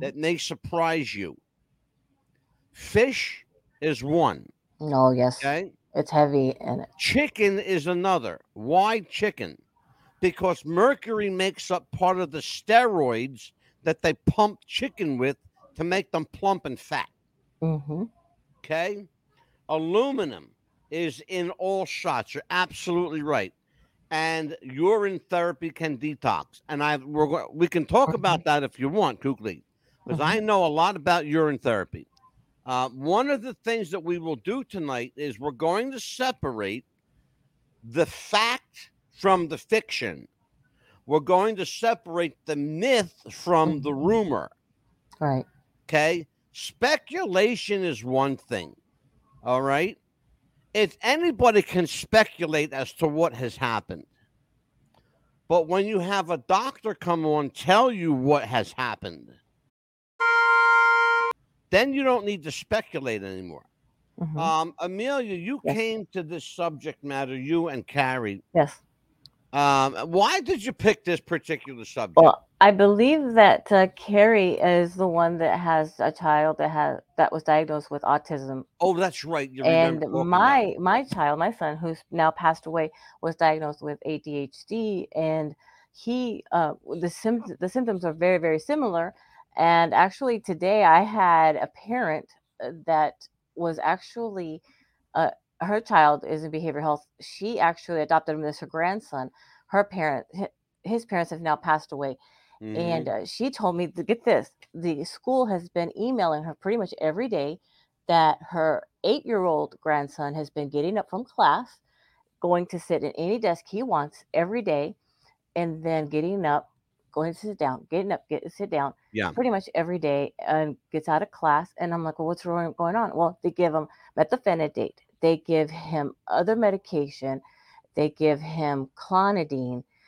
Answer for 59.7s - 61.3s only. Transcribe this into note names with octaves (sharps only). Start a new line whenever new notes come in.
A#4 C6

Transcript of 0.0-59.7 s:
that may surprise you. Fish is one, oh yes okay? it's heavy and Chicken is another. Why chicken? Because mercury makes up part of the steroids that they pump chicken with to make them plump and fat. hmm Okay. Aluminum is in all shots. You're absolutely right. And urine therapy can detox. And I we're we can talk about that if you want, Kukli, because I know a lot about urine therapy. Uh, one of the things that we will do tonight is we're going to separate the fact from the fiction. We're going to separate the myth from the rumor. right Okay. speculation is one thing. All right. If anybody can speculate as to what has happened, but when you have a doctor come on tell you what has happened,